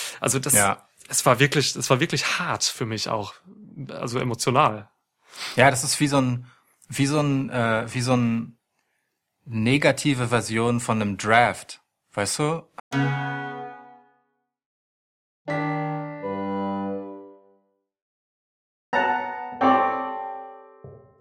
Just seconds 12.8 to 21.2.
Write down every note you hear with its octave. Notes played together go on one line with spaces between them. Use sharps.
C#3 B3
D#3 D4 B6
G2 B4
B3 F#5 A5 A#5
C4 G4 A4 C#5 D5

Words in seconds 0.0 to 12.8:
Also das, Ja. es war wirklich, es war wirklich hart für mich auch, also emotional. Ja, das ist wie so ein, wie so ein, äh, wie so ein negative Version von einem Draft. Weißt du?